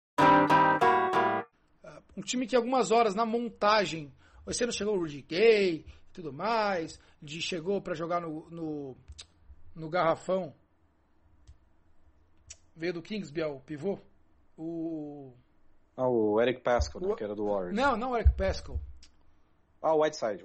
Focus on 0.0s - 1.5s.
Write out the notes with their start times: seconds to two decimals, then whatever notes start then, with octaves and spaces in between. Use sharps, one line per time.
0.18 G2 D#3 G3 C4 D4
0.50 G2 D#3 G3 C4 D#4
0.81 A2 G3 A#3 F#4
1.13 A2 G3 A#3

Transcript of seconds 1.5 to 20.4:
Uh, um time que algumas horas na montagem você não chegou o Rudy Gay e tudo mais. De chegou para jogar no, no, no, garrafão. Veio do Kings, Biel, o pivô. O. Ah, o Eric Pascal, né, que era do Warriors. Não, não o Eric Pascal. Ah, Whiteside.